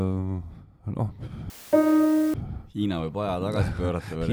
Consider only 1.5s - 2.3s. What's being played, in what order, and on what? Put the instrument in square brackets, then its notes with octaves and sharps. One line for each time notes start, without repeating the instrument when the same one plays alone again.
[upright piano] D#4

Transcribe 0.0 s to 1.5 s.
noh,